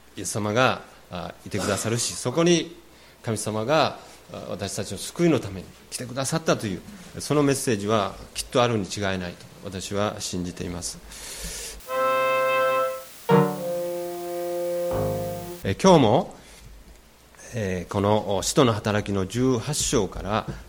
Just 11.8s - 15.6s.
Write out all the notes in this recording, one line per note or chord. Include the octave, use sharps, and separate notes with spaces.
C5 E5
D3 F#3 A#4
F3
G#1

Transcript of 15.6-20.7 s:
え今日も えこの使徒の働きの18章から